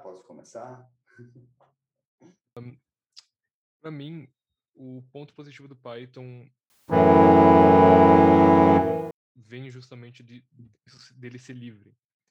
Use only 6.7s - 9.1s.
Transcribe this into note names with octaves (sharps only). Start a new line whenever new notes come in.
F#2 A2 E3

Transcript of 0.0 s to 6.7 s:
Posso começar? um, Para mim, o ponto positivo do Python